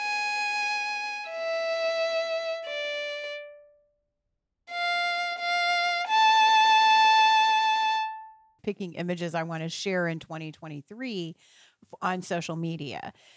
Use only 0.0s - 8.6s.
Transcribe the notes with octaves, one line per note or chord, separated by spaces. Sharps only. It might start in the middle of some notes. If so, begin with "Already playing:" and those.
Already playing: G#5
E5
D5
F5
F5
A5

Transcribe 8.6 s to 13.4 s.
picking images I want to share in 2023 on social media.